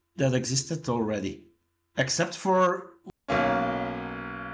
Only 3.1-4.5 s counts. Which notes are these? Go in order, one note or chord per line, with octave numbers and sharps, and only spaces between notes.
B1 B2 A#3 C#4